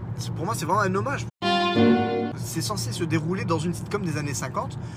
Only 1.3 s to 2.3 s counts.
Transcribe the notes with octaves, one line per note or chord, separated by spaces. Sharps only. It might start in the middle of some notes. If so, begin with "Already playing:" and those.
G3 F4
A#3 D4 F#4